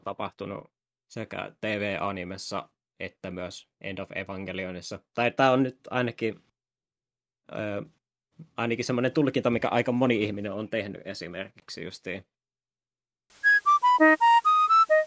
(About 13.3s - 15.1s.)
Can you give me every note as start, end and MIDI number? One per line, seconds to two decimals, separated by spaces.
13.44 13.57 92
13.66 13.76 86
13.83 13.96 83
14.00 14.14 63
14.21 14.38 82
14.45 14.68 87
14.69 14.83 88
14.90 15.00 75